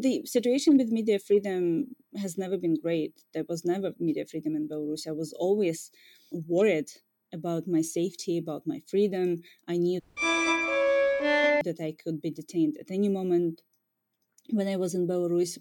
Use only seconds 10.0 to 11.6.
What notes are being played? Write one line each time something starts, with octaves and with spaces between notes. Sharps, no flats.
E4 D6
C#5
D4